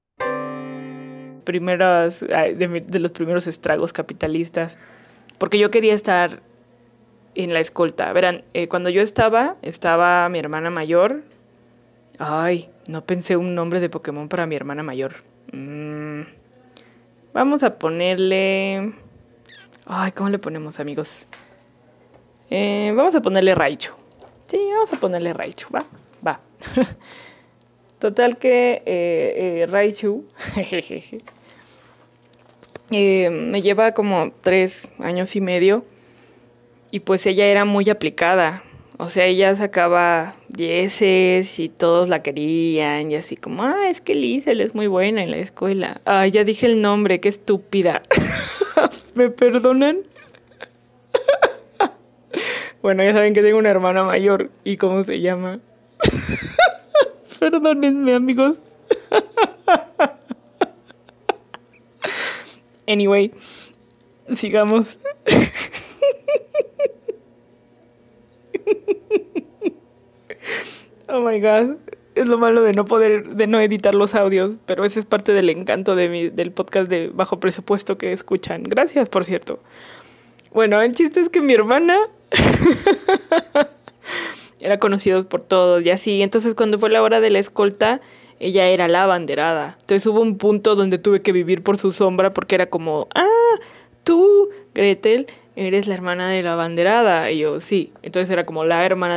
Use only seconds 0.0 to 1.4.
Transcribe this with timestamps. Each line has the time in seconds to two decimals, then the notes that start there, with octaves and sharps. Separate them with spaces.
0.20 D3 C4 G4 C5 D5